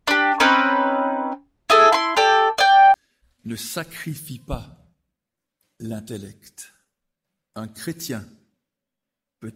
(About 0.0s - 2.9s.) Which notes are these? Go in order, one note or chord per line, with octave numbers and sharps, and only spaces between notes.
D4 G4
C4 C#4 D#4 B4
E4 G#4 A4
E4 C6
G4 A4 D5
D5 G5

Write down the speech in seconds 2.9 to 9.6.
ne sacrifie pas l'intellect. Un chrétien peut